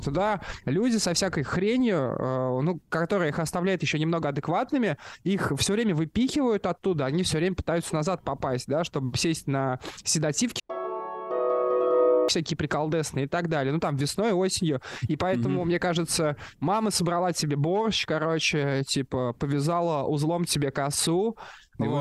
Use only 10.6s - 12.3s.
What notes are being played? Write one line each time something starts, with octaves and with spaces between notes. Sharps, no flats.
F#3 C#5 E5
A3
F#3
A3
F#3 B4 D#5
F#3 C#5 E5
F#3
E4 B4 D#5
E5
D#4 B4 D#5
D#4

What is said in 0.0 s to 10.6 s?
И туда люди со всякой хренью, э, ну, которая их оставляет еще немного адекватными, их все время выпихивают оттуда, они все время пытаются назад попасть, да, чтобы сесть на седативки